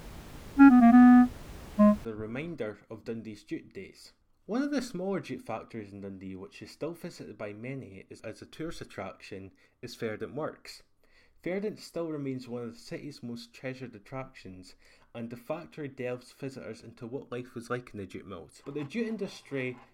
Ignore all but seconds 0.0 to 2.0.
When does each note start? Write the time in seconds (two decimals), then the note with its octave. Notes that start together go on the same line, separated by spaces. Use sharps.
0.59 C#4
0.70 B3
0.81 A#3
0.92 B3
1.79 G#3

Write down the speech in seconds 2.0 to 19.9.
a reminder of Dundee's jute days. One of the smaller jute factories in Dundee, which is still visited by many as a tourist attraction, is Verdant Works. Verdant still remains one of the city's most treasured attractions, and the factory delves visitors into what life was like in the jute mills. But the jute industry